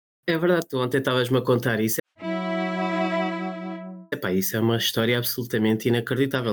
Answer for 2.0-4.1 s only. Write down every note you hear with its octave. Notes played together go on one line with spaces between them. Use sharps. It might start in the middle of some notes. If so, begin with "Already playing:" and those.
F#3 E4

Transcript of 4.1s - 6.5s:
Epá, isso é uma história absolutamente inacreditável.